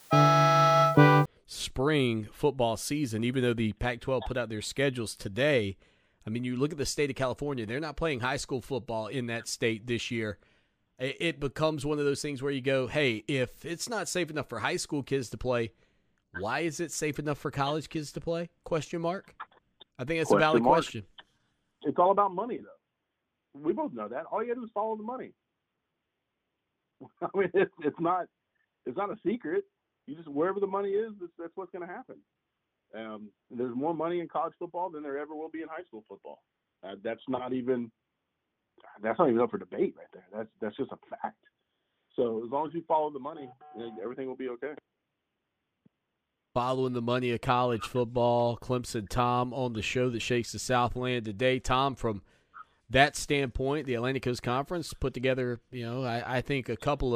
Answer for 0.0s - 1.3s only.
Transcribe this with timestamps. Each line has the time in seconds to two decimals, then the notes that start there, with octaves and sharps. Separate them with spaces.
0.13 D3 E5 G#5
0.97 D3 G4 B4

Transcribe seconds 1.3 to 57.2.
spring football season, even though the Pac 12 put out their schedules today. I mean, you look at the state of California, they're not playing high school football in that state this year. It becomes one of those things where you go, hey, if it's not safe enough for high school kids to play, why is it safe enough for college kids to play? Question mark. I think that's a valid mark. question. It's all about money, though. We both know that. All you got to do is follow the money. I mean, it's, it's not it's not a secret. You just wherever the money is, that's, that's what's going to happen. Um, there's more money in college football than there ever will be in high school football. Uh, that's not even that's not even up for debate right there. That's that's just a fact. So as long as you follow the money, everything will be okay. following the money of college football. Clemson Tom on the show that shakes the Southland today. Tom, from that standpoint, the Atlantic Coast Conference put together, you know, I, I think a couple